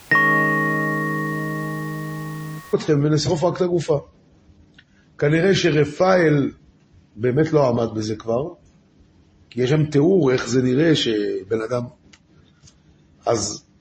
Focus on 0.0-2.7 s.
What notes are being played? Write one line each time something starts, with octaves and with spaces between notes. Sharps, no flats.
D#3 G#3 C#4 C#6 A#6